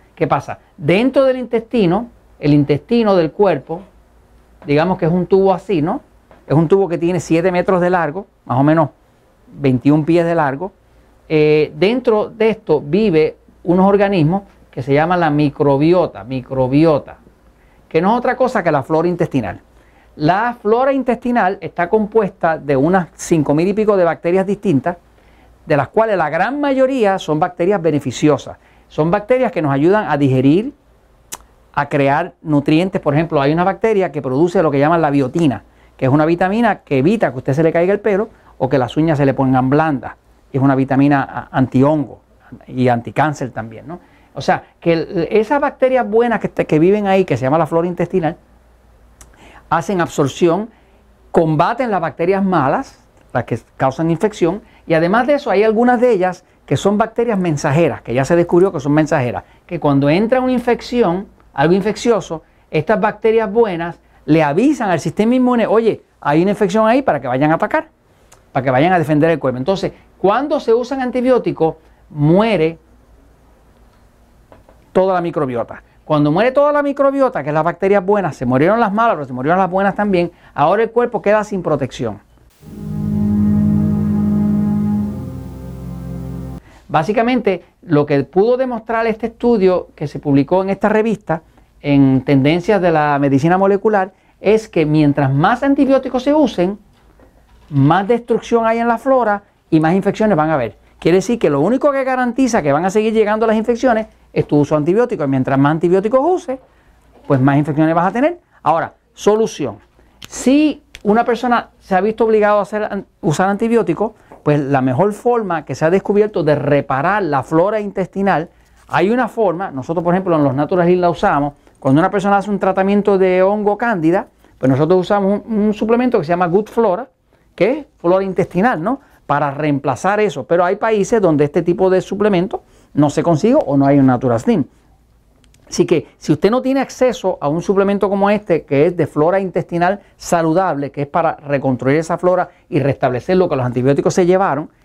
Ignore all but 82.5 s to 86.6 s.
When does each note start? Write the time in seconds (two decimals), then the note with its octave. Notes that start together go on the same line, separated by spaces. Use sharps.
82.64 G#1 F#2 D#3 G#3
85.07 C2 C3 F3